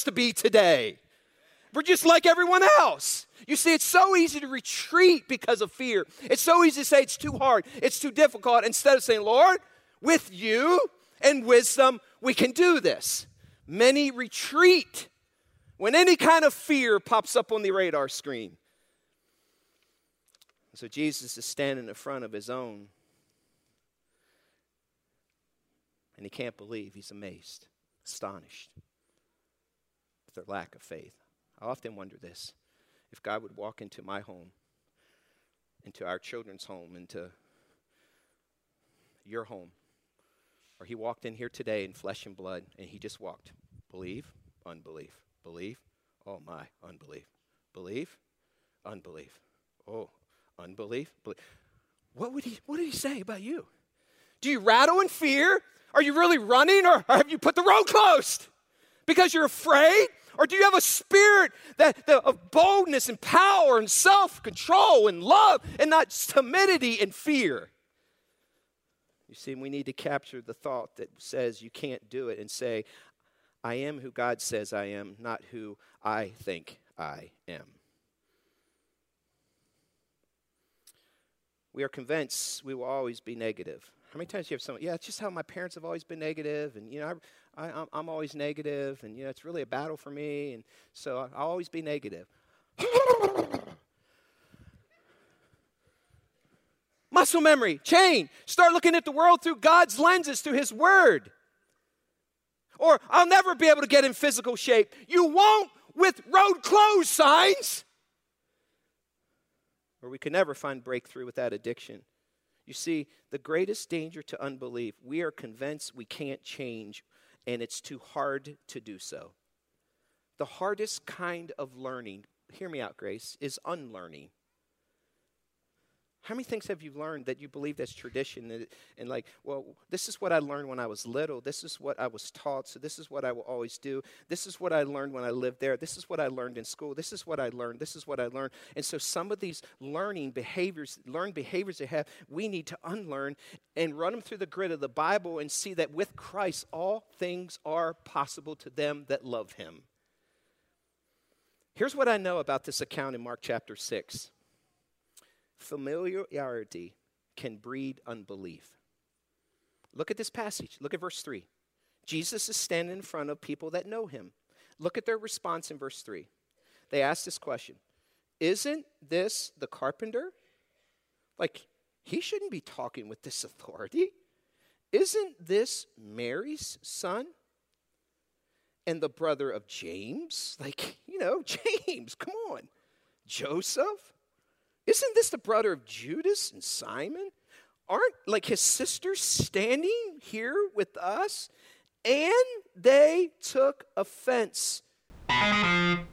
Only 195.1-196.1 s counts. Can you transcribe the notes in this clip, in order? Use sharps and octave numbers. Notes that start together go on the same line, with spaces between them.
B2
G#3
G#3
F3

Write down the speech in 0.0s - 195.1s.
to be today. We're just like everyone else. You see, it's so easy to retreat because of fear. It's so easy to say it's too hard, it's too difficult, instead of saying, Lord, with you and wisdom, we can do this. Many retreat when any kind of fear pops up on the radar screen. So Jesus is standing in front of his own, and he can't believe. He's amazed, astonished at their lack of faith. I often wonder this if God would walk into my home, into our children's home, into your home, or he walked in here today in flesh and blood and he just walked. Believe, unbelief. Believe, oh my, unbelief. Believe, unbelief. Oh, unbelief. Belief. What would he what did he say about you? Do you rattle in fear? Are you really running or have you put the road closed? Because you're afraid? Or do you have a spirit that, that of boldness and power and self-control and love and not timidity and fear? You see, we need to capture the thought that says you can't do it and say, I am who God says I am, not who I think I am. We are convinced we will always be negative. How many times do you have someone, yeah, it's just how my parents have always been negative, and, you know, I, I, I'm always negative, and, you know, it's really a battle for me, and so I'll always be negative. Muscle memory, chain. Start looking at the world through God's lenses, through His Word. Or I'll never be able to get in physical shape. You won't with road closed signs. Or we can never find breakthrough with that addiction. You see, the greatest danger to unbelief, we are convinced we can't change and it's too hard to do so. The hardest kind of learning, hear me out, Grace, is unlearning. How many things have you learned that you believe that's tradition and, and, like, well, this is what I learned when I was little. This is what I was taught, so this is what I will always do. This is what I learned when I lived there. This is what I learned in school. This is what I learned. This is what I learned. And so some of these learning behaviors, learned behaviors they have, we need to unlearn and run them through the grid of the Bible and see that with Christ, all things are possible to them that love him. Here's what I know about this account in Mark chapter 6. Familiarity can breed unbelief. Look at this passage. Look at verse 3. Jesus is standing in front of people that know him. Look at their response in verse 3. They ask this question Isn't this the carpenter? Like, he shouldn't be talking with this authority. Isn't this Mary's son? And the brother of James? Like, you know, James, come on. Joseph? Isn't this the brother of Judas and Simon? Aren't like his sisters standing here with us? And they took offense